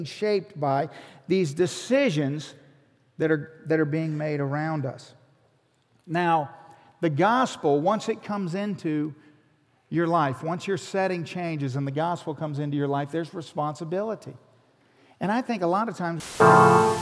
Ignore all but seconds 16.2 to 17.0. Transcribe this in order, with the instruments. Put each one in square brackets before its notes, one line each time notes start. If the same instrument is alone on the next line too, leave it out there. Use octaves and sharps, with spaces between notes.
[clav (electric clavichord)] A2 C#3 F3 [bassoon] A4